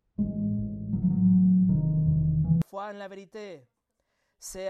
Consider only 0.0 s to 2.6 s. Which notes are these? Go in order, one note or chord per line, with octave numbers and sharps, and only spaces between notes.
A1 A2 G#3
A1 A2
A1 A2 F#3
E3
F#3
A1 A2
E1 E2 C3 D#3
E1 E2 C3
C3 E3